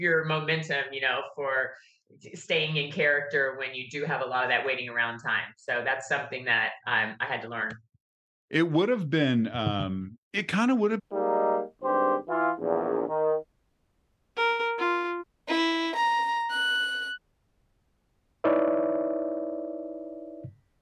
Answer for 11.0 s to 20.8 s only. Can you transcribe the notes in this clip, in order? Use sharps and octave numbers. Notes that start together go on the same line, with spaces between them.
G3 G#3 A#3 D#4
G#1 G2 G4 C5
E3 E4 F4
A#1 E2
D#3
A#4
F4
E4
A#5
F#6
D#4 E4 B4 C#5 D5 E5